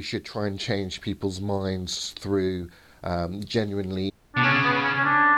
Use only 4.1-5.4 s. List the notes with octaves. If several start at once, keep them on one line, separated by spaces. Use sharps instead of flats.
B2 D4
C#3 C#4
B3
C#4
C#4
D4